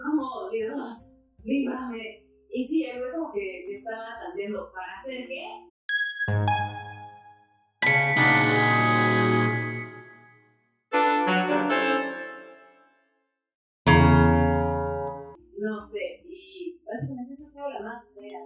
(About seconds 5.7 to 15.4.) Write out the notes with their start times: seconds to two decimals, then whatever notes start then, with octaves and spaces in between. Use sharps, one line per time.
5.89 G#6
6.28 G#2
6.48 G#5
7.82 A2 C#3 B6 C#7
8.17 A#2 C#3 D4 D#4 F#4
8.52 G#4
10.93 D4 F4 A4 B4
11.26 F#3
11.49 D#2 C#3 D4
11.70 C#4 E4 A4 C5
13.87 E2 C#3 A#5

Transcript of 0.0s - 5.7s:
como, Dios, líbrame. Y sí, el güey como que me estaba tanteando para hacer qué,